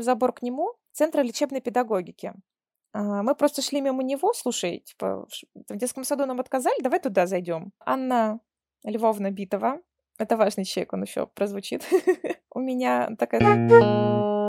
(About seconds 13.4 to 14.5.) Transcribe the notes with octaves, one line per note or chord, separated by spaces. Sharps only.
A#2 G#4
A#4
G#3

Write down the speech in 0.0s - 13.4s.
в забор к нему Центр лечебной педагогики. А, мы просто шли мимо него, слушай, типа, в детском саду нам отказали, давай туда зайдем. Анна Львовна Битова, это важный человек, он еще прозвучит. у меня такая,